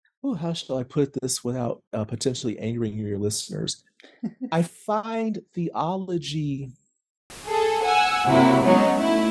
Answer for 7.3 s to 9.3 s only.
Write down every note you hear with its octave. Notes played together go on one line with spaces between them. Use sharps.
G#4 A4
F#5 G#5 E6
C3 F#3 A#3 E4 F#4
F#3 G#3 B3 C#4 D#4
A3 E4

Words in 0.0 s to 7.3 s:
Oh, how shall I put this without uh, potentially angering your listeners? I find theology